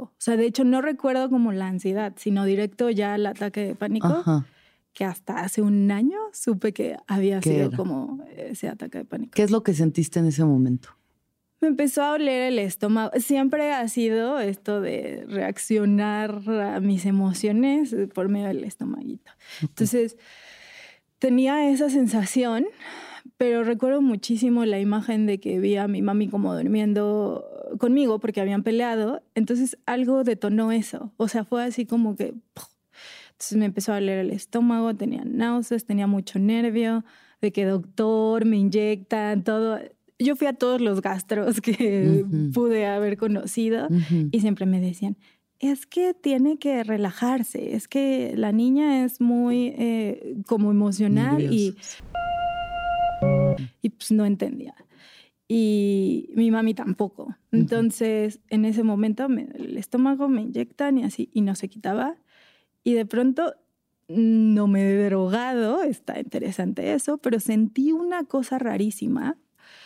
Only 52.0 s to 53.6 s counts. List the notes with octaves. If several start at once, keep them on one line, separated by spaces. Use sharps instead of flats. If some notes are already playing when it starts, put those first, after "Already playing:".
F5
C#3 G3 C#5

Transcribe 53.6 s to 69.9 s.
y, pues no entendía. Y mi mami tampoco. Entonces, en ese momento el estómago me inyectan y así, y no se quitaba. Y de pronto no me he drogado, está interesante eso, pero sentí una cosa rarísima,